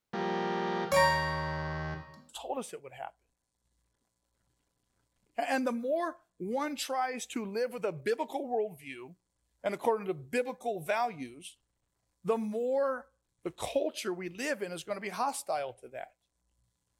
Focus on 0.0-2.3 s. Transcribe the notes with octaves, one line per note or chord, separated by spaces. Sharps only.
F3 G3 A#3
D#2 C#5 G5 A#5